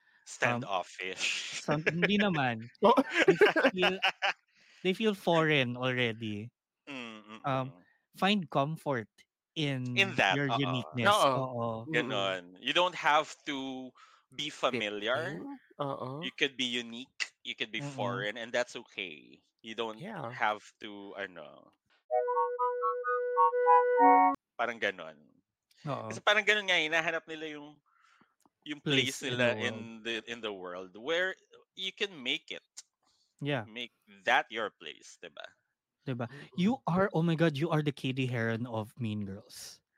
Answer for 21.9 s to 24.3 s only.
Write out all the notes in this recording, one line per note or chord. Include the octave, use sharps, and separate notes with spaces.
B4 D#5 F#5
B5
A#5 C#6
B4 B5 D#6
C#6 E6
B4 D#6 F#6
A#5 C#6
B4
G#5 B5
C#4 F#5 A#5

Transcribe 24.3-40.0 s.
parang ganon. Oo. Kasi parang ganon nga, hinahanap nila yung yung place, Place in nila the in the in the world where you can make it. Yeah. Make that your place, 'di ba? Diba? Mm-hmm. You are, oh my God, you are the Katie Heron of Mean Girls.